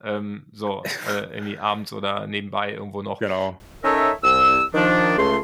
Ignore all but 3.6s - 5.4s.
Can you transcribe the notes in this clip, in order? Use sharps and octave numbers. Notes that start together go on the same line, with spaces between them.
C#4 D#4 A4 A#4 C#5 E5
C2 E6
D#3 F3 D4
C#2 A3 C6